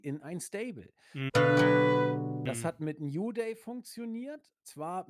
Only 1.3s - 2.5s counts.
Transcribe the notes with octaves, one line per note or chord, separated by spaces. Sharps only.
B2 D3 B4 F5
F#3 G4